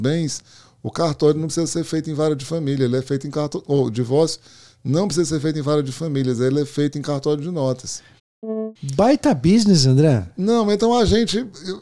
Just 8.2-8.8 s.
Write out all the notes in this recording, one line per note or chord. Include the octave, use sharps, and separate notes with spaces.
A3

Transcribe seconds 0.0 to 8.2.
bens, o cartório não precisa ser feito em vara de família, ele é feito em cartório. O divórcio não precisa ser feito em vara de famílias, ele é feito em cartório de notas.